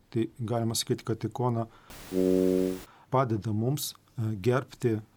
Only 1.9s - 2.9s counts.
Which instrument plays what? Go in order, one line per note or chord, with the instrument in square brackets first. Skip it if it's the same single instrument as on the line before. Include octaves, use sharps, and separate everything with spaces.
[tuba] F#2